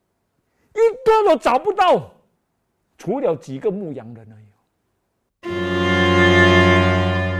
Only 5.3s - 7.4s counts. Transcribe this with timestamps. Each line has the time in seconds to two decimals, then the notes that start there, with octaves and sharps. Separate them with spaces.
5.48 F#2 F3 F4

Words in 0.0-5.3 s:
一个都找不到，除了几个牧羊人而已。